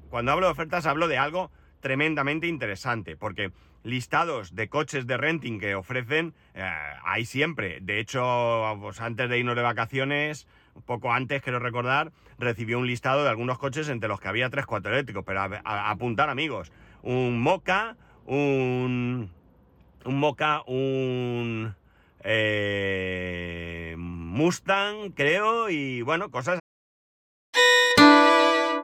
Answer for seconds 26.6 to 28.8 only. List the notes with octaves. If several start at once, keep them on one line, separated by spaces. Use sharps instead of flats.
B4 A#6
D4 E4 B4